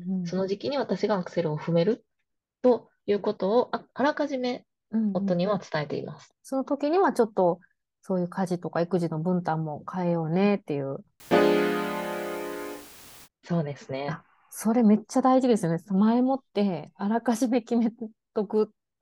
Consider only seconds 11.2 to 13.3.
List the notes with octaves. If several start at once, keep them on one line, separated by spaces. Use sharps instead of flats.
F3 G#3 B3 D4 F4 G#4